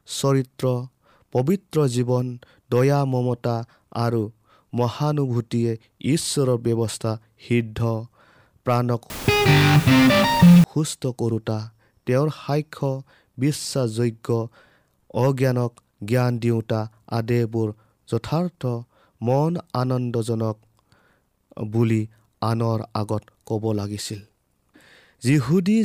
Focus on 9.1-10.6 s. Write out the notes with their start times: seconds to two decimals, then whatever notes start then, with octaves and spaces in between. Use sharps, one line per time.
9.29 G#4
9.46 D3 G4
9.87 C3 C4
10.10 G#2 D5
10.24 A#5
10.42 F3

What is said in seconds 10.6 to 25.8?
সুস্থ কৰোতা তেওঁৰ সাক্ষ্য বিশ্বাসযোগ্য অজ্ঞানক জ্ঞান দিওঁতা আদিবোৰ যথাৰ্থ মন আনন্দজনক বুলি আনৰ আগত ক'ব লাগিছিল। যিহুদী